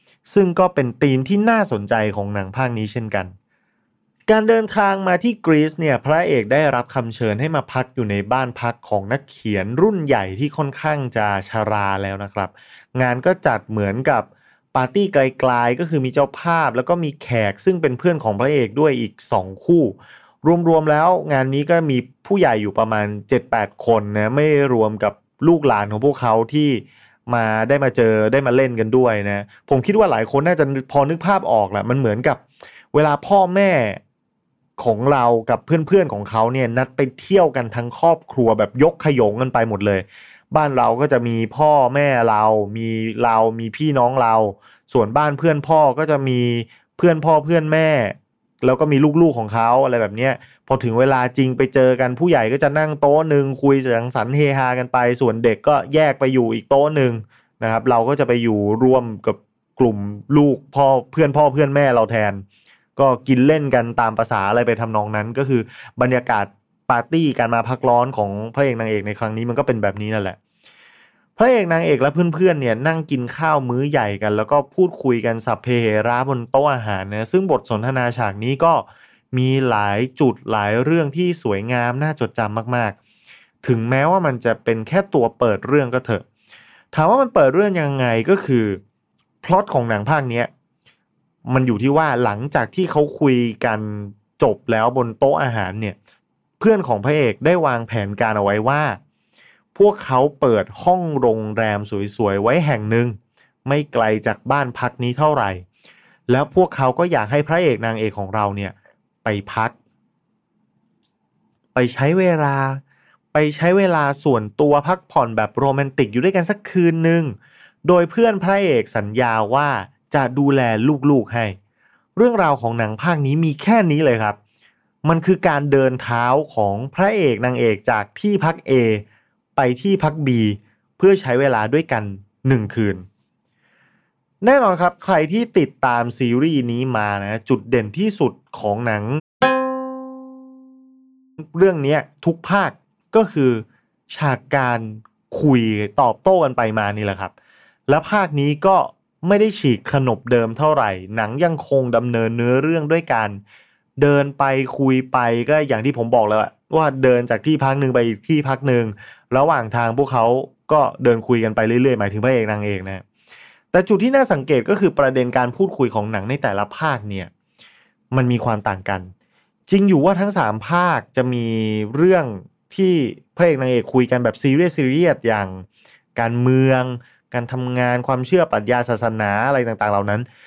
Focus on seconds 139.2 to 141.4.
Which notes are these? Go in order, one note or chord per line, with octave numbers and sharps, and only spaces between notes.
C4 G#5